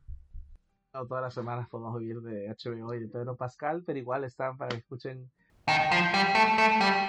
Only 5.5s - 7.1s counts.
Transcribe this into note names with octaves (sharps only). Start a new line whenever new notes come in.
D#3
F3
G3
A3
A3
G3